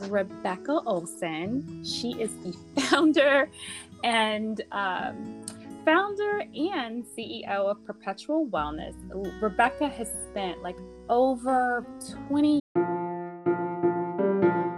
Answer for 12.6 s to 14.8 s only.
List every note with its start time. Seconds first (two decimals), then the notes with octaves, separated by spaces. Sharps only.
12.75 F3
13.46 F3
13.83 F3
14.18 G3
14.42 F3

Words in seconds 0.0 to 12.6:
Rebecca Olsen. She is the founder and um, founder and CEO of Perpetual Wellness. Rebecca has spent like over 20